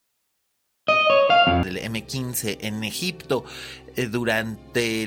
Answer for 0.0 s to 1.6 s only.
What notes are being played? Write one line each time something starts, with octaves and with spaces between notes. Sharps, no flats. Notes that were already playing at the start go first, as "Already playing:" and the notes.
D#5
C#5
F5
F2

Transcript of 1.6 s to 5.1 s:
del M15 en Egipto eh, durante